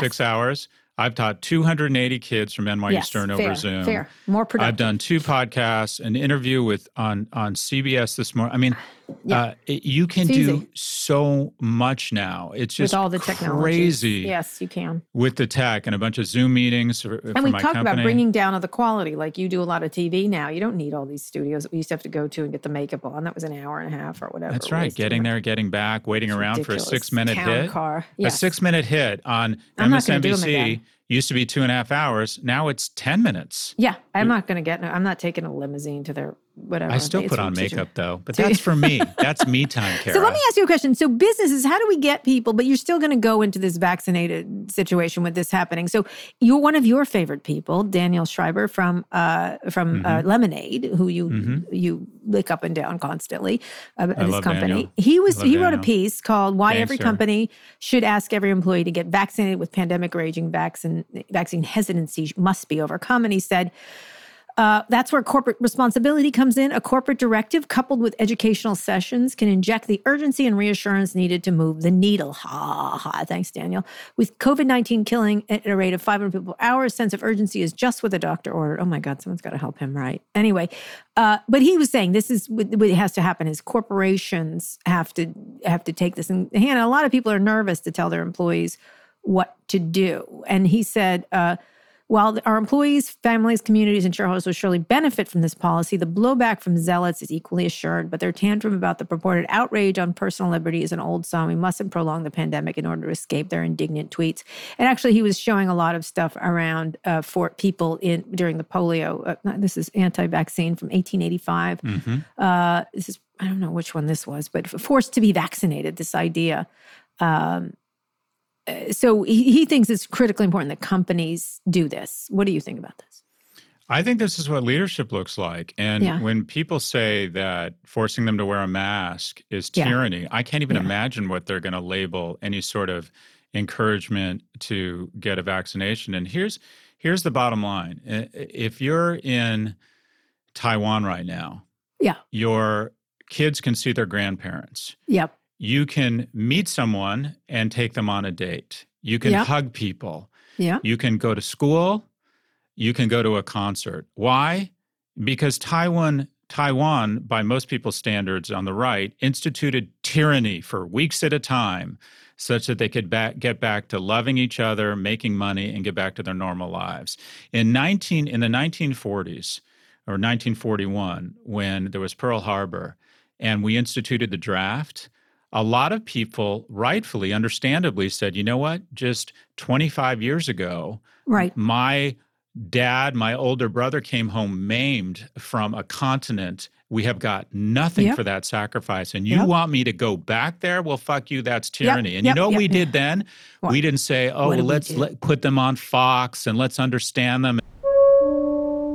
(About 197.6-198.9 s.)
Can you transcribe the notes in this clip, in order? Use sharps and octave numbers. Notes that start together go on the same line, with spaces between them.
C#5
D4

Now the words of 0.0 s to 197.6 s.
six hours, I've taught 280 kids from NYU yes, Stern fair, over Zoom. Fair, more productive. I've done two podcasts, an interview with on on CBS this morning. I mean, yeah. Uh, it, you can do so much now. It's just with all the technology. crazy. Yes, you can with the tech and a bunch of Zoom meetings. For, and we talk about bringing down of the quality. Like you do a lot of TV now. You don't need all these studios that we used to have to go to and get the makeup on. That was an hour and a half or whatever. That's right. Getting there, getting back, waiting it's around ridiculous. for a six minute Town hit. Car. Yes. A six minute hit on I'm MSNBC used to be two and a half hours. Now it's 10 minutes. Yeah. I'm You're, not going to get, I'm not taking a limousine to their whatever. I still put on makeup though, but that's for me. That's me time, Kara. So let me ask you a question. So businesses, how do we get people? But you're still going to go into this vaccinated situation with this happening. So you're one of your favorite people, Daniel Schreiber from uh, from uh, mm-hmm. uh, Lemonade, who you mm-hmm. you lick up and down constantly uh, at his company. Daniel. He was he Daniel. wrote a piece called "Why Thanks, Every sir. Company Should Ask Every Employee to Get Vaccinated with Pandemic Raging Vaccine Vaccine Hesitancy Must Be Overcome," and he said. Uh, that's where corporate responsibility comes in. A corporate directive coupled with educational sessions can inject the urgency and reassurance needed to move the needle. Ha ha. Thanks, Daniel. With COVID 19 killing at a rate of 500 people per hour, a sense of urgency is just what the doctor ordered. Oh my God, someone's got to help him, right? Anyway, uh, but he was saying this is what, what has to happen is corporations have to have to take this in hand. A lot of people are nervous to tell their employees what to do. And he said, uh, while our employees, families, communities, and shareholders will surely benefit from this policy, the blowback from zealots is equally assured. But their tantrum about the purported outrage on personal liberty is an old song. We mustn't prolong the pandemic in order to escape their indignant tweets. And actually, he was showing a lot of stuff around uh, for people in during the polio. Uh, this is anti-vaccine from 1885. Mm-hmm. Uh, this is I don't know which one this was, but forced to be vaccinated. This idea. Um, so he, he thinks it's critically important that companies do this. What do you think about this? I think this is what leadership looks like. And Yeah. when people say that forcing them to wear a mask is Yeah. tyranny, I can't even Yeah. imagine what they're going to label any sort of encouragement to get a vaccination. And here's here's the bottom line. If you're in Taiwan right now, Yeah. your kids can see their grandparents. Yep. You can meet someone and take them on a date. You can hug people. Yeah. You can go to school. You can go to a concert. Why? Because Taiwan, Taiwan, by most people's standards on the right, instituted tyranny for weeks at a time, such that they could back, get back to loving each other, making money, and get back to their normal lives. In nineteen in the nineteen forties or nineteen forty one, when there was Pearl Harbor, and we instituted the draft. A lot of people, rightfully, understandably, said, you know what? Just 25 years ago, Right. my dad, my older brother came home maimed from a continent. We have got nothing Yep. for that sacrifice. And you Yep. want me to go back there? Well, fuck you. That's Yep, tyranny. And you yep, know what yep, we did then? What? We didn't say, oh, did let's let, put them on Fox and let's understand them.